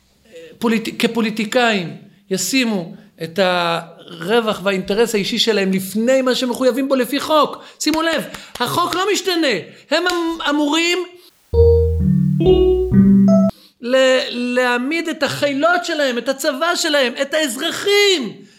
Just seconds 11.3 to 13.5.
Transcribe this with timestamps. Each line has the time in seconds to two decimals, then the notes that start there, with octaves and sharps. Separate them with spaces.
11.53 E2 A#4
12.00 D3 F#3
12.40 E4
12.46 B1 F#4
12.92 B2 G3
13.28 E5